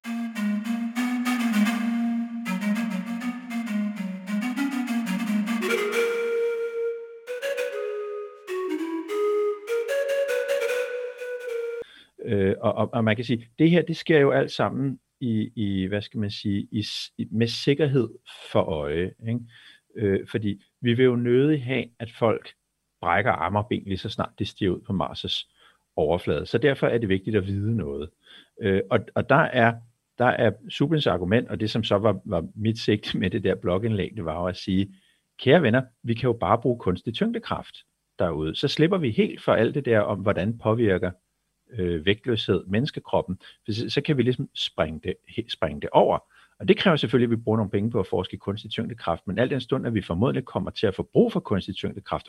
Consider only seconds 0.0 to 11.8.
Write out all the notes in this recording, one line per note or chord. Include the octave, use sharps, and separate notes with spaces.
A#3
G#3
A#3
B3
B3
A#3
G#3
A#3
F#3
G#3
A#3
F#3
A#3
B3
A#3
G#3
F#3
G#3
B3
C#4
B3
A#3
F#3
A#3
G#3
A#3
F#4
A#4
G#4
A#4
B4
C#5
B4
G#4
F#4
D#4
E4
G#4
A#4
C#5
C#5
B4
C#5
A#4
B4
B4
B4
A#4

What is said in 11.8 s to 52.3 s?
Øh, og, og, og man kan sige, det her, det sker jo alt sammen i, i hvad skal man sige, i, med sikkerhed for øje. Ikke? Øh, fordi vi vil jo nødig have, at folk brækker arme og ben lige så snart de stiger ud på Mars' overflade. Så derfor er det vigtigt at vide noget. Øh, og, og der er der er Subins argument, og det som så var, var mit sigt med det der blogindlæg, det var jo at sige, kære venner, vi kan jo bare bruge kunstig tyngdekraft derude. Så slipper vi helt for alt det der om, hvordan påvirker øh, vægtløshed, menneskekroppen, så, så kan vi ligesom springe det, springe det over. Og det kræver selvfølgelig, at vi bruger nogle penge på at forske i kunstig tyngdekraft, men alt den stund, at vi formodentlig kommer til at få brug for kunstig tyngdekraft